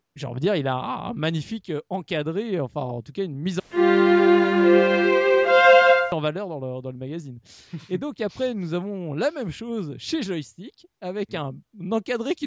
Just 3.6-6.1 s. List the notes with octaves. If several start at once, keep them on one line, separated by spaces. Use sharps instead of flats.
G3 F4 G4
G4 C5
C5 F5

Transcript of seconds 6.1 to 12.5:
en valeur dans le, dans le magazine. Et donc après nous avons la même chose chez Joystick avec un, un encadré qui